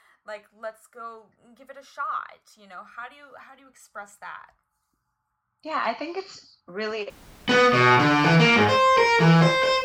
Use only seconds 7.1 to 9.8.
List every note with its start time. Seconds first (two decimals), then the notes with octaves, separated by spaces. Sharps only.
7.49 B3
7.73 B2
7.99 D3
8.24 E3
8.40 A#3
8.56 G#2
8.69 C5
8.98 A#4
9.20 E3
9.42 C5
9.63 C5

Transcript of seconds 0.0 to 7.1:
like let's go give it a shot. You know, how do you how do you express that? Yeah, I think it's really